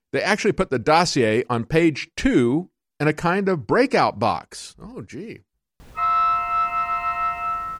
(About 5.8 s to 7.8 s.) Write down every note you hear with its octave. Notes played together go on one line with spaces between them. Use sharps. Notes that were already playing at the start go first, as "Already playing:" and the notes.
F5 A#5 C6 D#6 E6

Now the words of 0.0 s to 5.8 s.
they actually put the dossier on page two in a kind of breakout box. Oh, gee.